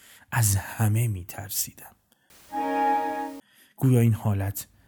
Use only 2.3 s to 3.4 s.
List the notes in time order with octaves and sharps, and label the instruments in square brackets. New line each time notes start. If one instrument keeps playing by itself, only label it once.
[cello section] C#4 D#4 A#4 [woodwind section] G#5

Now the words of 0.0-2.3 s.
از همه می ترسیدم.